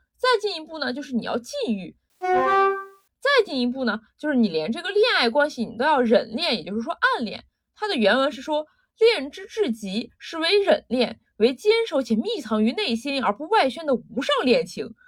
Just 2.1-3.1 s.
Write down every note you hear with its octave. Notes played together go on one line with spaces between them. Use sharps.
F#4
C4
G4